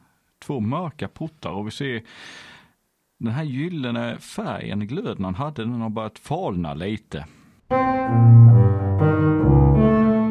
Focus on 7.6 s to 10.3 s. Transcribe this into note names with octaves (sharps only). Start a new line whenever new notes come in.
C4
A#2
G2
D#3
C#2
A3